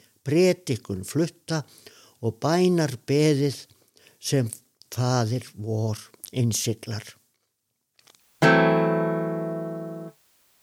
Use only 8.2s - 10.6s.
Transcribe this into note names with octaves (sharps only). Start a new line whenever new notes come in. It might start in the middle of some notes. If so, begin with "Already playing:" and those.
E3 F#3 A3 C4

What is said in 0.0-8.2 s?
pretikun flutta og bænar beðið sem fadir vor innsiklar.